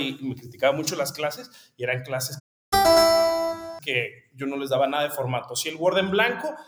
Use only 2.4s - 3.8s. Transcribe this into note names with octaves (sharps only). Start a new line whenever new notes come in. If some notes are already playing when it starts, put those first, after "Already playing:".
G4
E4
E4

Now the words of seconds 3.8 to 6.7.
que yo no les daba nada de formato. Sí, el Word en blanco